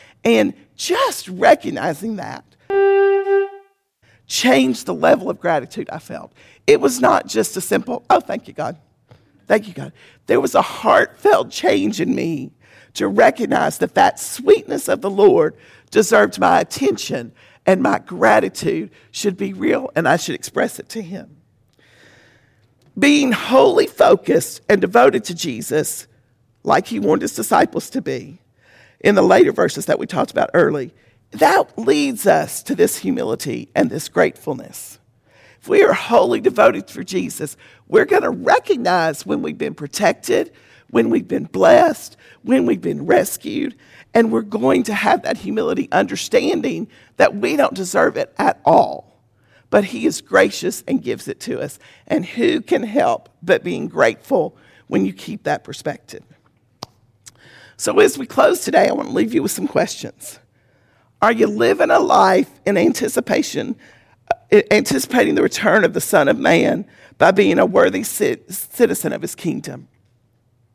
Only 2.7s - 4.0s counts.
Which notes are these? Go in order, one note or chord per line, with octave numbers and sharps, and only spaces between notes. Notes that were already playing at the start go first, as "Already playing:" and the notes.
Already playing: G4
G4